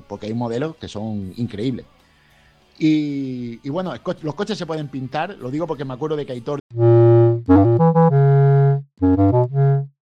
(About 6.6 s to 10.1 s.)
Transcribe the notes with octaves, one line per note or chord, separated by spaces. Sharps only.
A#2
F#2
G2
A#2
E3
E3
C#3
F#2
G2
B2
C#3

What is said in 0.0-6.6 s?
porque hay modelos que son increíbles. Y, bueno, los coches se pueden pintar, lo digo porque me acuerdo de que Aitor